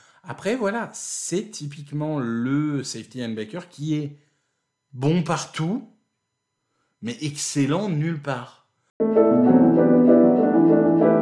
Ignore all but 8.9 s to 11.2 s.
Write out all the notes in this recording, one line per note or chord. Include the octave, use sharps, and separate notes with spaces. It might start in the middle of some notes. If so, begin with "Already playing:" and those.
A3
E4 A4 D5
B2
F#3 C4 F#4
E3
B3 D4 G4 B4
B3
E4 G4 B4 D5
F#3
A3 D4
E3
A3 D4
E3
A3 E4 G4 B4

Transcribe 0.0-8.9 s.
Après, voilà, c'est typiquement le safety linebacker qui est bon partout, mais excellent nulle part.